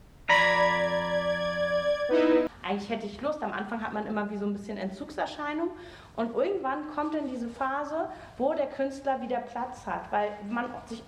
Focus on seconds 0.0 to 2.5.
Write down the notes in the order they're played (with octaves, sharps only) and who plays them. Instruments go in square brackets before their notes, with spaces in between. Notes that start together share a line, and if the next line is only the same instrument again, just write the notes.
[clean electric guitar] F2 A#5 B5 [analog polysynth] D5 G#6
[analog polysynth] B3 D#4 E4